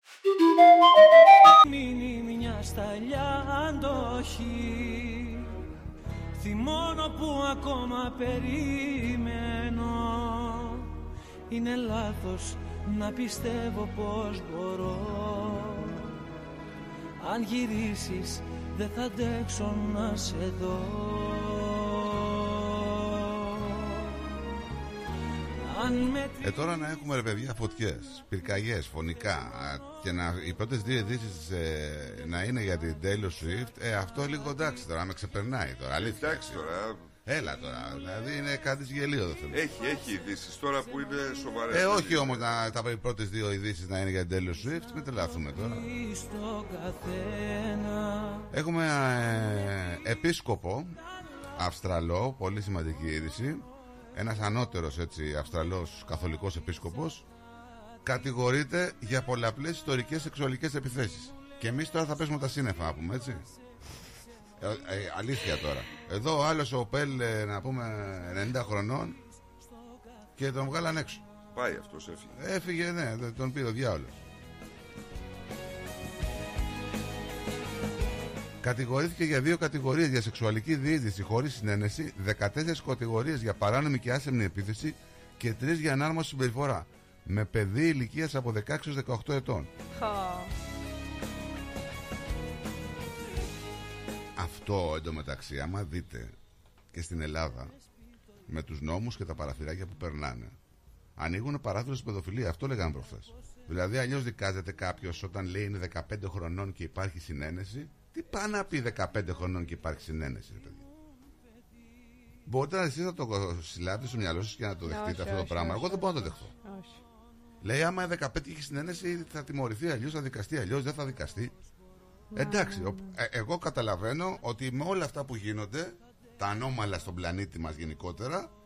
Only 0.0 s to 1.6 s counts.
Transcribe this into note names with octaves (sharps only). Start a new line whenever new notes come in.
G4
E4
F5
C6
D#5
E5
G5
D#6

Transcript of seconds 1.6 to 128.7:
μείνει μια σταλιά αντοχή Θυμώνω που ακόμα περιμένω Είναι λάθος να πιστεύω πως μπορώ Αν γυρίσεις δεν θα αντέξω να σε δω Αν με Ε, τώρα να έχουμε ρε παιδιά φωτιές, πυρκαγιές, φωνικά α, και να, οι πρώτες δύο ειδήσεις ε, να είναι για την Taylor Swift, ε, αυτό λίγο εντάξει τώρα, με ξεπερνάει τώρα. Αλήθεια. Εντάξει τώρα. Έλα τώρα, δηλαδή είναι κάτι γελίο το θέμα. Έχει, έχει ειδήσεις τώρα που είναι σοβαρές. Ε, όχι όμως τα πρώτες δύο ειδήσεις να είναι για την Taylor Swift, μην τρελαθούμε τώρα. στο καθένα Έχουμε ε, επίσκοπο Αυστραλό, πολύ σημαντική είδηση. Ένας ανώτερος έτσι Αυστραλός καθολικός επίσκοπος κατηγορείται για πολλαπλές ιστορικές σεξουαλικές επιθέσεις. Και εμείς τώρα θα πέσουμε τα σύννεφα να πούμε έτσι. Ε, ε, αλήθεια τώρα. Εδώ ο άλλος ο Πέλ ε, να πούμε 90 χρονών και τον βγάλαν έξω. Πάει αυτός, έφυγε. Έφυγε, ναι, τον πήρε ο διάολος. Κατηγορήθηκε για δύο κατηγορίες για σεξουαλική διείσδυση χωρίς συνένεση, 14 κατηγορίες για παράνομη και άσεμνη επίθεση και 3 για ανάρμοση συμπεριφορά. Με παιδί ηλικίας από 16 έως 18 ετών. Αυτό εντωμεταξύ, άμα δείτε και στην Ελλάδα με τους νόμους και τα παραθυράκια που περνάνε, ανοίγουν παράθυρο στην παιδοφιλία. Αυτό λέγανε προχθές. Δηλαδή, αλλιώς δικάζεται κάποιος όταν λέει είναι 15 χρονών και υπάρχει συνένεση. Τι πάει να πει 15 χρονών και υπάρχει συνένεση, ρε παιδί; Μπορείτε να εσεί να το συλλάβετε στο μυαλό σας και να το δεχτείτε όχι, αυτό το όχι, πράγμα. όχι. Εγώ δεν μπορώ να το δεχτώ. Όχι. Λέει, άμα 15 έχει συνένεση, θα τιμωρηθεί αλλιώς, θα δικαστεί αλλιώς, δεν θα δικαστεί. Εντάξει, ο- ε, εγώ καταλαβαίνω ότι με όλα αυτά που γίνονται, τα ανώμαλα στον πλανήτη μας γενικότερα,